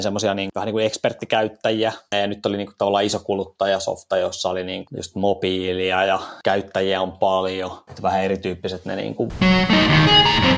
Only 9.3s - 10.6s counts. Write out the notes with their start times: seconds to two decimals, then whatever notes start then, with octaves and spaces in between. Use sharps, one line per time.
9.42 F#3
9.70 A3 D#4
9.89 D#2 D#3
10.07 G#4
10.26 A2 A#5
10.42 F#2 C4